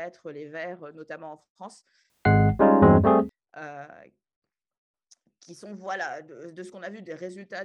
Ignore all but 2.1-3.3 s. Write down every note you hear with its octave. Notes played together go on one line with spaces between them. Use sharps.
G#1 G#3 F#5 C7
G3 G#3 C#4 D#4 F4
E2 G2 F#3 G#3 C4
G3 A3 C4 G#4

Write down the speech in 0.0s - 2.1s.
être les Verts, euh, notamment en France,